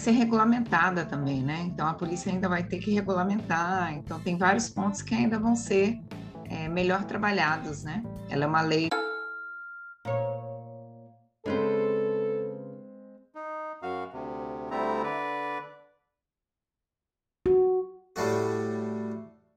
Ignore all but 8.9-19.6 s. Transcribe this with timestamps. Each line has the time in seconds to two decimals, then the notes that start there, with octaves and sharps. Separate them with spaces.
8.91 E4 A4 G#5 F6
10.05 A#2 C#5
11.46 C#3 G#3 C4 A4 B4 C5
13.35 D#4
13.82 F#2 F#4 F5
14.13 D2 C3
14.71 D2 G3 A3 C4 E4 A#5
15.03 D3 B4 D5
17.46 F#4
18.16 A2 G3 A3 F#4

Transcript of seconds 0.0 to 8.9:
ser regulamentada também, né? Então a polícia ainda vai ter que regulamentar. Então tem vários pontos que ainda vão ser é, melhor trabalhados, né? Ela é uma lei